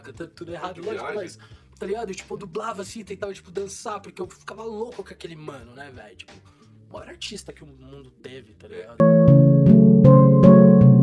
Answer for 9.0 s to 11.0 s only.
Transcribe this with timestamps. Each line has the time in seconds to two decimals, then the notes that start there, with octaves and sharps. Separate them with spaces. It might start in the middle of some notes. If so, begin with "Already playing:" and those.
Already playing: E3 A3 C#5
9.28 C#3
9.66 F#3 A3
10.04 C#3 C5
10.43 F#3 A3 C#5
10.81 C3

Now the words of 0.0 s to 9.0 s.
Cantando tudo errado, lógico, mas, tá ligado? Tipo, eu dublava assim, tentava, tipo, dançar, porque eu ficava louco com aquele mano, né, velho? Tipo, o maior artista que o mundo teve, tá É, ligado?